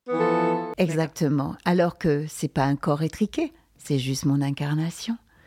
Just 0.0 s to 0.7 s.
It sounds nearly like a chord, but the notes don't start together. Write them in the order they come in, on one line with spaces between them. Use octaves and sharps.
B3 E3 F3 A4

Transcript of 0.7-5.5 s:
Exactement. Alors que c'est pas un corps étriqué, c'est juste mon incarnation.